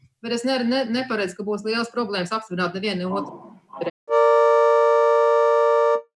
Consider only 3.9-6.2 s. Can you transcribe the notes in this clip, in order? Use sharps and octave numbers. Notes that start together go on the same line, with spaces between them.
A#4 D5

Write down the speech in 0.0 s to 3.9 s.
bet es ne, ne, neparedzu, ka būs liels problēmas apstiprināt nevienu otru.